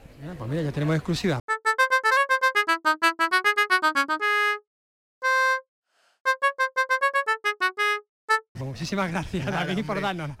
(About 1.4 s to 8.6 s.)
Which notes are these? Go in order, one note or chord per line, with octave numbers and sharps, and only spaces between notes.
A4
A4
C5
C5
A4
C5
C#5
C5
C5
G#4
E4
D#4
E4
E4
F#4
G#4
G#4
F#4
D#4
C#4
D#4
G#4
C5
C5
C#5
C5
C5
C5
C#5
C#5
A4
G#4
F#4
G#4
A4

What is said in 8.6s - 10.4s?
Pues muchísimas gracias, David, por darnos.